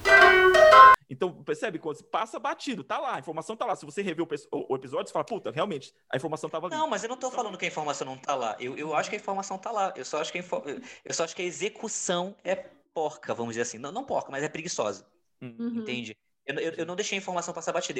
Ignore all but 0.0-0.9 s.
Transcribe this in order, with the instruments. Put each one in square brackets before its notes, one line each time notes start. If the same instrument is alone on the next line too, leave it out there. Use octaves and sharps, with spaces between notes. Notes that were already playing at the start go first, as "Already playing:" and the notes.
[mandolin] G4 E5 G6
F4 F#4
D#5
B4 C5 E6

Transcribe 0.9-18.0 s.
Então, percebe? Quando passa batido, tá lá, a informação tá lá. Se você rever o, o, episódio, você fala, puta, realmente, a informação tava ali. Não, mas eu não tô falando que a informação não tá lá. Eu, eu acho que a informação tá lá. Eu só acho que a, eu só acho que a execução é porca, vamos dizer assim. Não, não porca, mas é preguiçosa. Uhum. Entende? Eu, eu, eu, não deixei a informação passar batida.